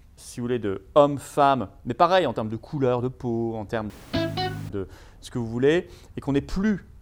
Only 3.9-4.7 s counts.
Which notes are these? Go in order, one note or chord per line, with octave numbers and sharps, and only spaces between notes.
G#2 D#3 A#3 C#4 E4
F#4